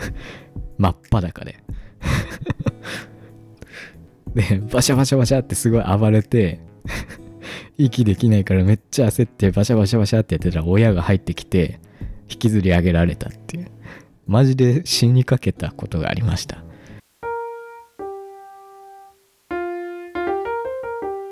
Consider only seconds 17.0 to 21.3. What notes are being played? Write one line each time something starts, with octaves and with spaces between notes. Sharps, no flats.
A#4
G4
F4
F4
G4
A#4
C5
A#4
G4